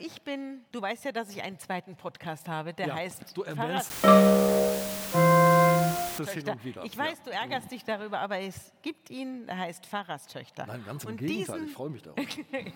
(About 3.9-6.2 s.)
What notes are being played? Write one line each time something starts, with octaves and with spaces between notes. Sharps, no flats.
C#2 G3 D#5 D6
E3 F4 C5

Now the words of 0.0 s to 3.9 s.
ich bin, du weißt ja, dass ich einen zweiten Podcast habe, der ja, heißt Du erwähnst